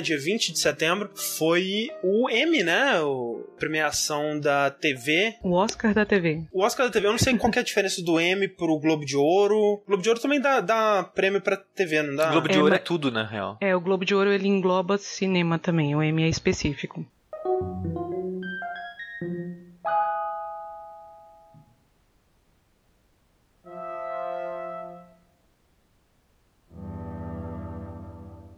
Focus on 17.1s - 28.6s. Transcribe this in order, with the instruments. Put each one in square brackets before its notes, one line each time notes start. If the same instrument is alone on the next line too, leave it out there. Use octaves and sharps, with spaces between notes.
[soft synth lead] D#5
F#4
F#2
E3
F4
F#3
G6
F5
G#6
A#6
F3
[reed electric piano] E5 G#5 D#6 F#6
[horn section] F3 E5
[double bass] E2 G2